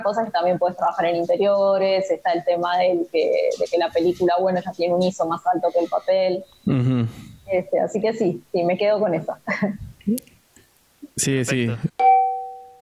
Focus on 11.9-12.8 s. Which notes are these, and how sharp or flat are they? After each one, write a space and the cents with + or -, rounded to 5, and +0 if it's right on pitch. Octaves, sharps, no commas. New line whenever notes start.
B4 -20 G5 -35